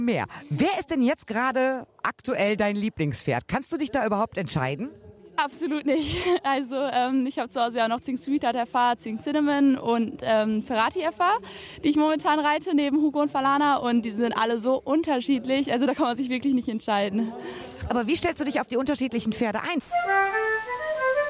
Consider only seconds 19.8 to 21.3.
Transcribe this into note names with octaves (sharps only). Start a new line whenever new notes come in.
F5
G4
A4
B4
D#5
C5
D5